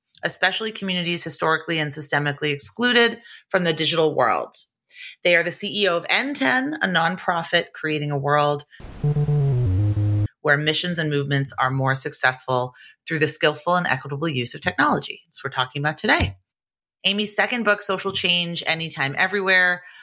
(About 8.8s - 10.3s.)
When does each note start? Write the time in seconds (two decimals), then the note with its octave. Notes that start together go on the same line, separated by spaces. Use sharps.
9.03 D3
9.16 D3
9.28 D3
9.40 C#3
9.52 B2
9.66 F#2
9.78 G#2
9.96 G#2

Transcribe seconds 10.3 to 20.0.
where missions and movements are more successful through the skillful and equitable use of technology. That's what we're talking about today. Amy's second book, Social Change Anytime Everywhere,